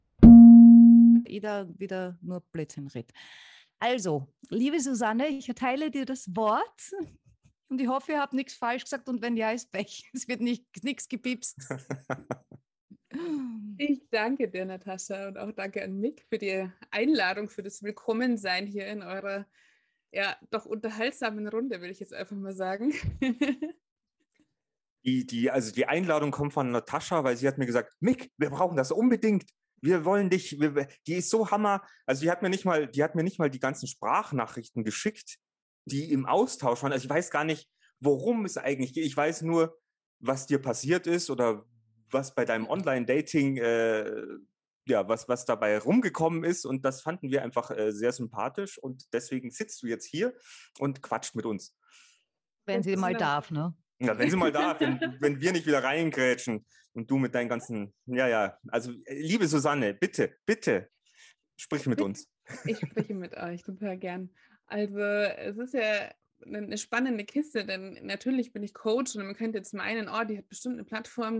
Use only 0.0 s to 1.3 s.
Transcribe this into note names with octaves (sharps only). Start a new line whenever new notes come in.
A#3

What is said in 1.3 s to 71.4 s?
ich da wieder nur Blödsinn rede. Also, liebe Susanne, ich erteile dir das Wort und ich hoffe, ihr habt nichts falsch gesagt und wenn ja, ist Pech. Es wird nichts gepipst. Ich danke dir, Natascha, und auch danke an Mick für die Einladung, für das Willkommensein hier in eurer ja doch unterhaltsamen Runde, will ich jetzt einfach mal sagen. Die, die, also die Einladung kommt von Natascha, weil sie hat mir gesagt, Mick, wir brauchen das unbedingt. Wir wollen dich, wir, die ist so hammer. Also die hat mir nicht mal, die hat mir nicht mal die ganzen Sprachnachrichten geschickt, die im Austausch waren. Also ich weiß gar nicht, worum es eigentlich geht. Ich weiß nur, was dir passiert ist oder was bei deinem Online-Dating, äh, ja, was, was dabei rumgekommen ist. Und das fanden wir einfach äh, sehr sympathisch. Und deswegen sitzt du jetzt hier und quatscht mit uns. Wenn sie mal darf, ne? Ja, wenn sie mal darf, wenn, wenn wir nicht wieder reingrätschen und du mit deinen ganzen, ja, ja. Also, liebe Susanne, bitte, bitte, sprich mit uns. Ich spreche mit euch total gern. Also, es ist ja eine spannende Kiste, denn natürlich bin ich Coach und man könnte jetzt meinen, oh, die hat bestimmt eine Plattform